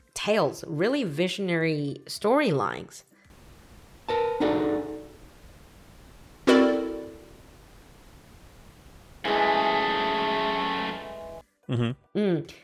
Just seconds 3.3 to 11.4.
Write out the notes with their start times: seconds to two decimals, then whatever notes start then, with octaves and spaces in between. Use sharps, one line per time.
4.09 A#4 B4 A5
4.40 D4 D#4 F#4 G#4 A4 D5
6.47 C4 E4 F#4 A4 A#4 D5
9.25 F#2 E3 G#3 A3 G#4